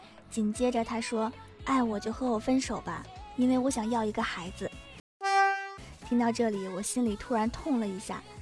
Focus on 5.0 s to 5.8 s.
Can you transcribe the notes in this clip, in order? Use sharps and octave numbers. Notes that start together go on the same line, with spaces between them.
G4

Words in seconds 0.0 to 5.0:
紧接着他说：“爱我就和我分手吧，因为我想要一个孩子。”